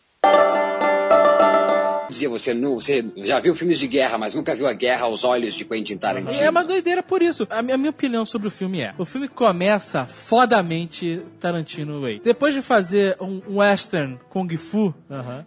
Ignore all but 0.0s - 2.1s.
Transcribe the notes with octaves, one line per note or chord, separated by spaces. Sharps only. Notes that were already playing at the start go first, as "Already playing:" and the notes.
G3 D4 G5
D5
E5
G3 D4
G3 D4
G3 D4 E5
D5
G3 D4 E5
E5
G3 D4